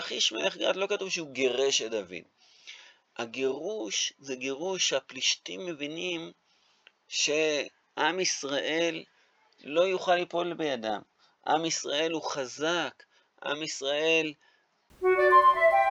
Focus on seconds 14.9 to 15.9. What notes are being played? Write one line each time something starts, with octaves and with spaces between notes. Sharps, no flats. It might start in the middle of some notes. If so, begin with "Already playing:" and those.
F#4
D5
C6
C6
E5
G5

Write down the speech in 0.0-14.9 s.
אחיש מלך גת לא כתוב שהוא גירש את דוד. הגירוש זה גירוש שהפלישתים מבינים שעם ישראל לא יוכל ליפול בידם. עם ישראל הוא חזק, עם ישראל,